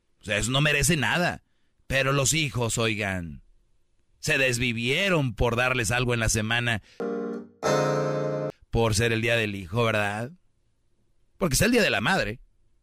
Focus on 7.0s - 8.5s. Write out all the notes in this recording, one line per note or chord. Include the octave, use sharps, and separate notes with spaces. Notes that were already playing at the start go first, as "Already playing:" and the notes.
Already playing: A#1 A#2 G3
F2 D3 G#3 D#4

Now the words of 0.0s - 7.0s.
Eso no merece nada. Pero los hijos, oigan, se desvivieron por darles algo en la semana